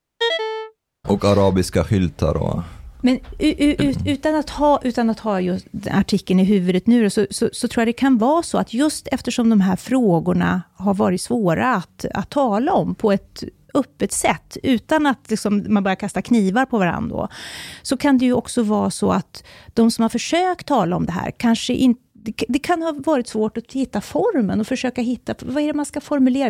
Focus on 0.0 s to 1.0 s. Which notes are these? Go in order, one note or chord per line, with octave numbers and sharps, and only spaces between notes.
A#4
E5
A4